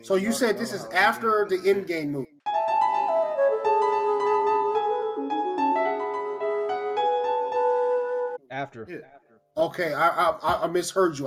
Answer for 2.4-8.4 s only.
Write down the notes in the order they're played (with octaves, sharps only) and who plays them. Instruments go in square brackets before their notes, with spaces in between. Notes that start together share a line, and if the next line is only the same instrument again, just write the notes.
[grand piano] G#5
[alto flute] E5 [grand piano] A5
[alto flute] G#5 [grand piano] A5
[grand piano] B5
[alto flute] G#5 [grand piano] A5
[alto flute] E5
D#5
C#5
A4
[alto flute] G#4 [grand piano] A5
[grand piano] B5
A5
B5
A5
B5
A5
[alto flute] A4 [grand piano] G#5
[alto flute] B4
A4
C#4
[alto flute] D#4 [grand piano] G#5
[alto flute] F#4
[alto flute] C#4 [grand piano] A5
[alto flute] F#4 [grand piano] E5
[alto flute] G#4 [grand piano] F#5
[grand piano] B5
B5
[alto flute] G#4 [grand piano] E5
[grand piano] F#5
[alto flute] B4 [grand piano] G#5
[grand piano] A5
[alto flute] B4 [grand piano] A5